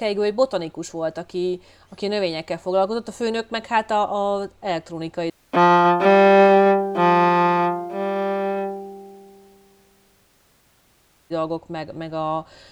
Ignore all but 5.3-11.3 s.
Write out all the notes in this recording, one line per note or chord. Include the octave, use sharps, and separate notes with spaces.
F3
G3
F3
G3